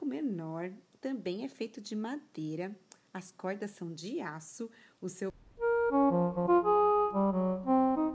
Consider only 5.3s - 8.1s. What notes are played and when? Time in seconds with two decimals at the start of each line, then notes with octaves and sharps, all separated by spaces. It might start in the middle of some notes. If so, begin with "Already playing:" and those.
5.60 A#4
5.91 C#4
6.11 F3
6.36 F3
6.48 F4
6.63 G#4
7.13 G3
7.32 F#3
7.66 C4
7.97 D#4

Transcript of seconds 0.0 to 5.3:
menor, também é feito de madeira, as cordas são de aço, o seu